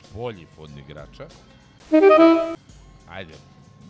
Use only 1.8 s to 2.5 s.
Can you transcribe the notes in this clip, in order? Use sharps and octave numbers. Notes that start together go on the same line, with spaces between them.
D#4
G4
D#5
E4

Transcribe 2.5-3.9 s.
Ajde,